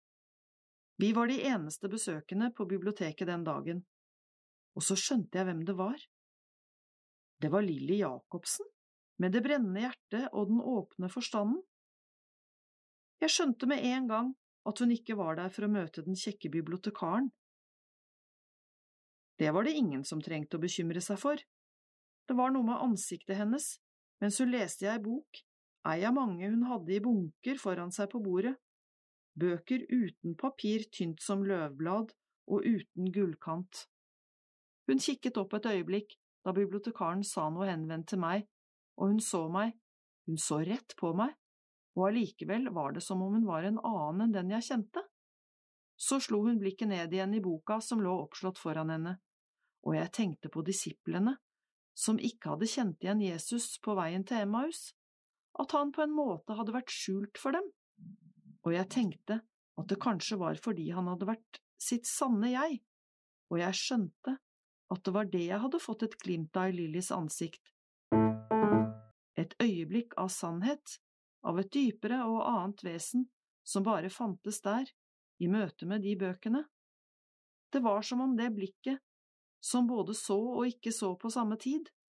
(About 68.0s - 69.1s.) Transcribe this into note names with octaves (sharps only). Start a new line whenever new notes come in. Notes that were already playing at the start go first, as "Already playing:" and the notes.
A2 A3
A3
G#3
A2 A3